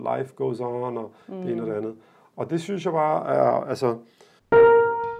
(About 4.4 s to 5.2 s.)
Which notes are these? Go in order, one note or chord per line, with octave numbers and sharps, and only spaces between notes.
A#4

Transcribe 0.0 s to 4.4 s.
life goes on, og mm. det ene og det andet. Og det synes jeg bare er, altså,